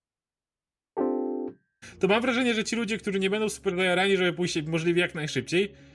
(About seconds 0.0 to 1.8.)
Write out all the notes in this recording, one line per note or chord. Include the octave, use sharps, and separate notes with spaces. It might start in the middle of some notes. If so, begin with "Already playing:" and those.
C4 D4 F4 G4 A4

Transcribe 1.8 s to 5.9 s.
to mam wrażenie, że ci ludzie, którzy nie będą super zajarani, żeby pójść możliwie jak najszybciej,